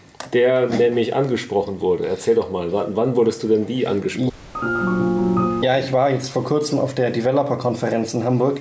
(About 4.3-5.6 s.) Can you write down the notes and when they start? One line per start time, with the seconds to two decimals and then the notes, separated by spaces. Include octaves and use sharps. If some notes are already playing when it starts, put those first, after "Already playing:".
4.55 D#6
4.62 A#2 F6
4.75 D#6
4.81 F#3
4.87 C#6
4.99 A#2
5.18 F#3
5.37 A#2 D#6